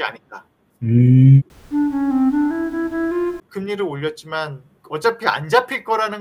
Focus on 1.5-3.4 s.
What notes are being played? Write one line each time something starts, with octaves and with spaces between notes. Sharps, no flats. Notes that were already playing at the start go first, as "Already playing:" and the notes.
D4
C#4
C4
D4
E4
E4
E4
F4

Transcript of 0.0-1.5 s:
아닌가. 음.